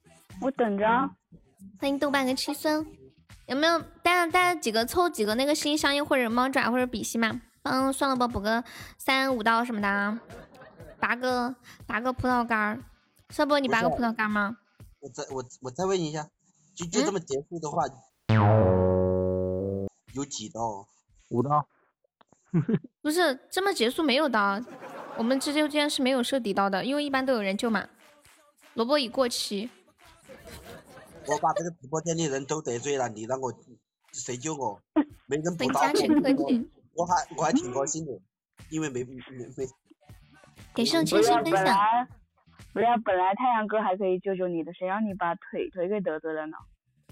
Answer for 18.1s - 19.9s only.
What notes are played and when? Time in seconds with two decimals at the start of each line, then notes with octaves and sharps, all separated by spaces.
18.29 A2
18.39 G#2
18.50 A2
18.62 F#2
19.59 G2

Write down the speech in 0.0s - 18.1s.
我等着。欢迎豆瓣跟七孙，有没有大家大家几个凑几个那个心相印或者猫爪或者比心嘛？帮算了吧，补个三五刀什么的，拔个拔个葡萄干儿。算不，你拔个葡萄干吗？我再我我再问一下，就就这么结束的话，